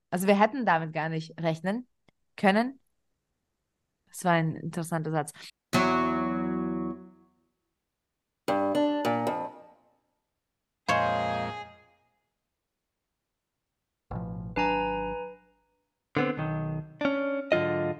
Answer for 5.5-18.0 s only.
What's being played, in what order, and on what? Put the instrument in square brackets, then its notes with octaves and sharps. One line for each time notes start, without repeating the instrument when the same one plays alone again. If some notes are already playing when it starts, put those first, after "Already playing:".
[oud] E2 F#3
[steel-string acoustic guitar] G2
D4
A#2
F2
[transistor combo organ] F2 A#2 G#3 [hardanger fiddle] G#4 [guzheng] C5 C#5 [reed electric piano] D#5 F5
[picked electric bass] A1 B2 F3
[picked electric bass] G#1 F#3 D4 [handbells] B4 G#5 A#5
[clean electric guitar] D3 B3 C4
B1 D#3
C#4 D4
G#2 D3 F#3 F4 D#5